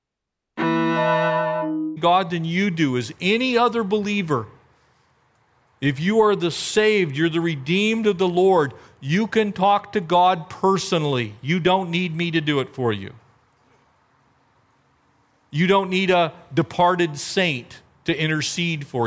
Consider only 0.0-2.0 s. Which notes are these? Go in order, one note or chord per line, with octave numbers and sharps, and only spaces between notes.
E3 A#3 E4
D#5 A5 B5
D#4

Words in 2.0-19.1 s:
God than you do, as any other believer. If you are the saved, you're the redeemed of the Lord, you can talk to God personally. You don't need me to do it for you. You don't need a departed saint to intercede for